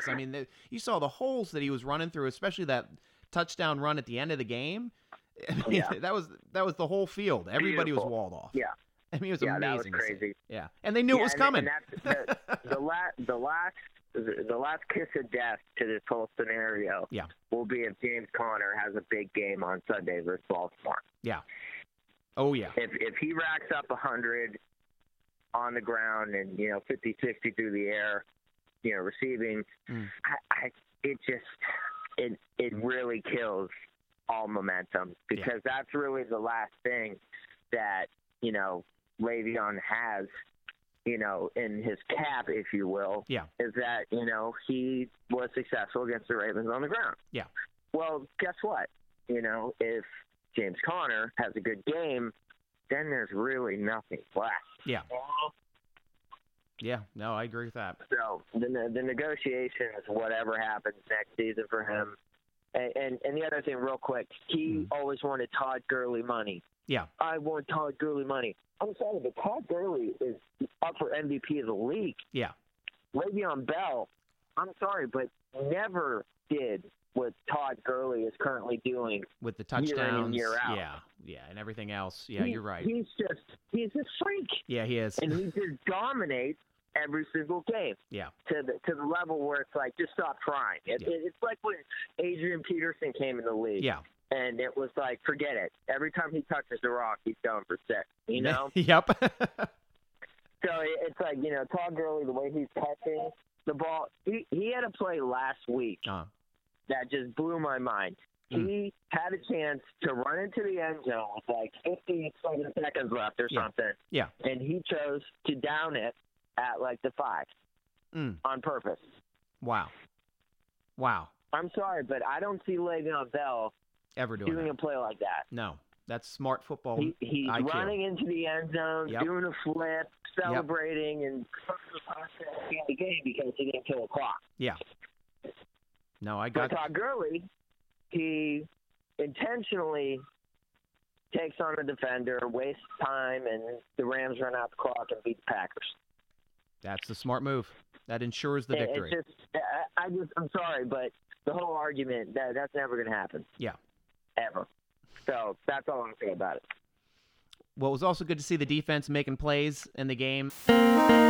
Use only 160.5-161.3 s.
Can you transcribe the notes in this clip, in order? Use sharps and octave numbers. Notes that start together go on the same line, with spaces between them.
A#3 C4
D#4
A#3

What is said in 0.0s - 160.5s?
I mean, the, you saw the holes that he was running through, especially that touchdown run at the end of the game. I mean, Yeah. that was that was the whole field. Everybody was walled off. yeah, I mean, it was yeah, that amazing. was crazy. Yeah, and they knew it was and- coming. And that's the, the last, the last, the, the last kiss of death to this whole scenario Yeah. will be if James Conner has a big game on Sunday versus Baltimore. yeah. Oh yeah. If if he racks up a hundred on the ground and you know 50, 60 through the air, you know receiving, Mm. I, I it just it it really kills all momentum because that's really the last thing that you know Le'Veon has, you know, in his cap, if you will, Yeah. is that you know he was successful against the Ravens on the ground. Yeah. Well, guess what? You know, if James Conner has a good game, then there's really nothing left. Yeah. Yeah. No, I agree with that. So the the negotiations, whatever happens next season for him, and and, and the other thing, real quick, he Mhm. always wanted Todd Gurley money. Yeah. I want Todd Gurley money. I'm sorry, but Todd Gurley is up for MVP of the league. Yeah. Le'Veon Bell, I'm sorry, but never did what Todd Gurley is currently doing. With the Year in touchdowns. year out. Yeah. Yeah. And everything else. Yeah, He- you're right. He's just he's a freak, Yeah, he is. and he just dominates every single game. Yeah. to the to the level where it's like just stop trying. It, Yeah. it, it's like when Adrian Peterson came in the league, Yeah. and it was like forget it. Every time he touches the rock, he's going for six. You know, yep. so it, it's like you know Todd Gurley, the way he's touching the ball. He he had a play last week uh, that just blew my mind. Mm. He had a chance to run into the end zone with like 50 something seconds left or Yeah. something, yeah. and he chose to down it at like the five Mm. on purpose. Wow. Wow. I'm sorry, but I don't see Le'Veon Bell Ever doing doing that. a play like that. No. That's smart football. He, he's IQ. running into the end zone, Yep. doing a flip, celebrating, and in the game because he didn't kill a clock. Yeah. No, I got. Got Todd Gurley, he intentionally takes on a defender, wastes time, and the Rams run out the clock and beat the Packers. that's the smart move. That ensures the victory. Just, I I just, I'm sorry, but the whole argument that that's never going to happen. Yeah. Ever. So that's all I'm saying about it. Well, it was also good to see the defense making plays in the game.